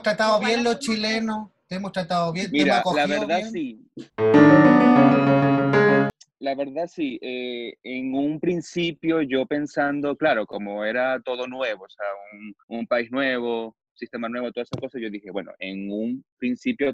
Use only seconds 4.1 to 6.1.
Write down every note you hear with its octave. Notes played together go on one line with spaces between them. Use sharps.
A2
D#3 D4
F#3
B3
B3
C#3
C#3
C#3
C#3
C#3
G#3
C#3